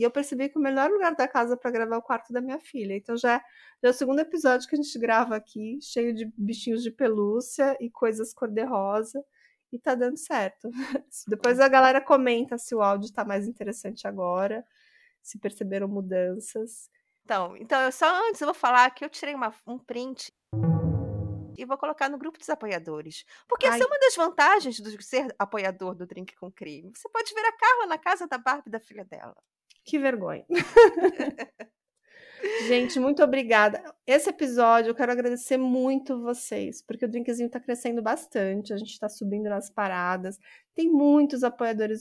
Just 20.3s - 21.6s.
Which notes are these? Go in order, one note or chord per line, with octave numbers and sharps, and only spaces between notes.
A2
E3
G#2
F#2
G#2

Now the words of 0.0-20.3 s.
eu percebi que o melhor lugar da casa para gravar é o quarto da minha filha. Então já, já é o segundo episódio que a gente grava aqui, cheio de bichinhos de pelúcia e coisas cor-de-rosa. E tá dando certo. Depois a galera comenta se o áudio tá mais interessante agora, se perceberam mudanças. Então, então eu só antes eu vou falar que eu tirei uma, um print